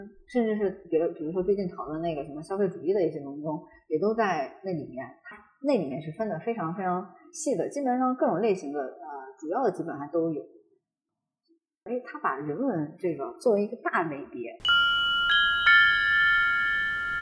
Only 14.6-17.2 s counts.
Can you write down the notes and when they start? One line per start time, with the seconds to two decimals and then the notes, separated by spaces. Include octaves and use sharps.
14.65 F6 F#7
15.30 G#6 G7
15.66 F6 A6 C#7